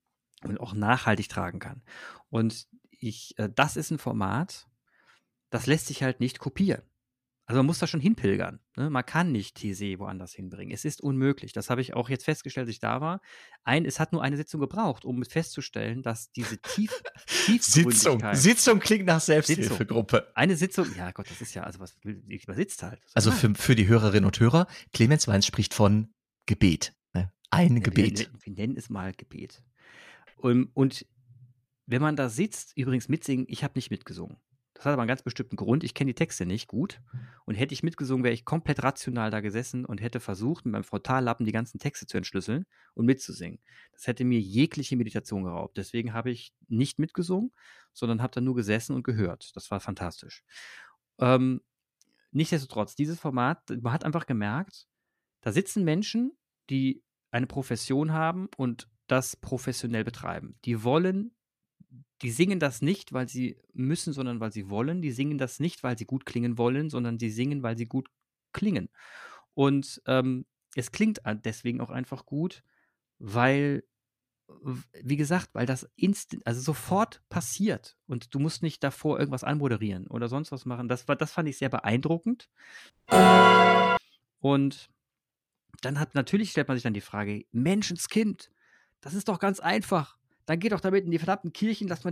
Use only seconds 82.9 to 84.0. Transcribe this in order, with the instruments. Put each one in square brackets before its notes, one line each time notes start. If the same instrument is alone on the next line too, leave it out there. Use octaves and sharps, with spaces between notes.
[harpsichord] A2 F#3 E4 [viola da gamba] B4 [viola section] C#5 F5